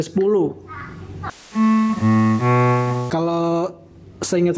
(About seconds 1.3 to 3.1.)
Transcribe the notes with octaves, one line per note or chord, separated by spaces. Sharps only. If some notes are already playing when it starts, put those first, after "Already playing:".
A3
A2
B2